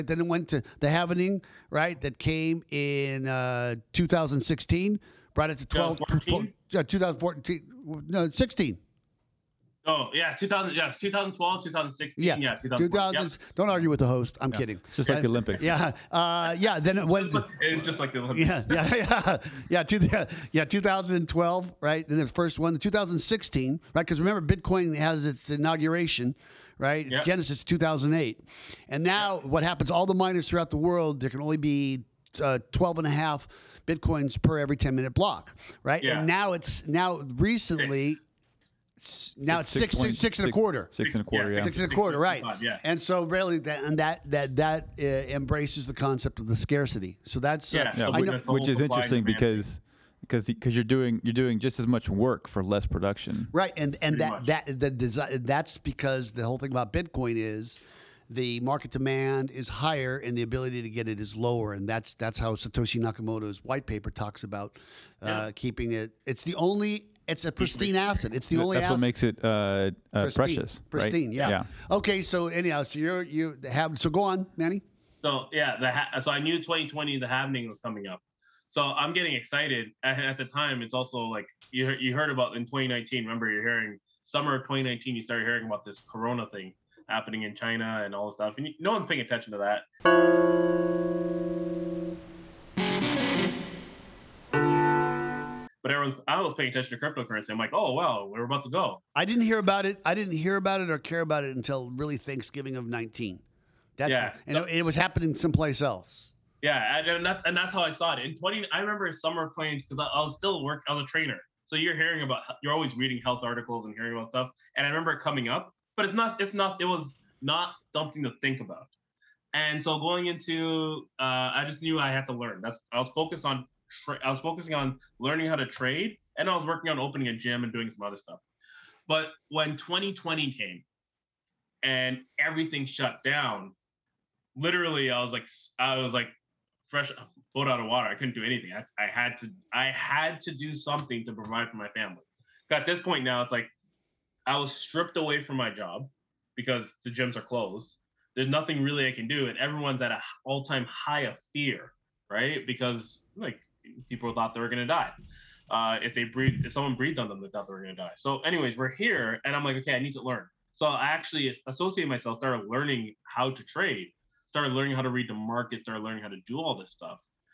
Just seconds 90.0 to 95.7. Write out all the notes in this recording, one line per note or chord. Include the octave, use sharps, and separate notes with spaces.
F3 E4 C#5 F#6
F#3 G#4
B2 D4
B3 C#4
F3 G3
D3 B3 F4 A4 C#5 F#5